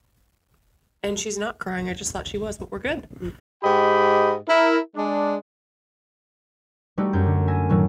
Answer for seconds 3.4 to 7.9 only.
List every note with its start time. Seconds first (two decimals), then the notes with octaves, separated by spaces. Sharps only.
3.63 G#2 G4 D#5 G5 B5
4.48 E4 A#4
4.96 G#3 D4
6.98 G3 A3 D#4 F#4 G4
7.13 F#2 G6
7.26 D3
7.47 E5 G#5 A#6
7.69 A2 D#3 F#3 A3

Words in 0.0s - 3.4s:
And she's not crying. I just thought she was, but we're good.